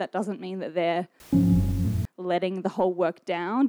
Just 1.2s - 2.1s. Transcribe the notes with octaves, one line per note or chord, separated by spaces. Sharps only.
G#2 F3 C#4
F1 F#2
A2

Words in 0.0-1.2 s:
that doesn't mean that they're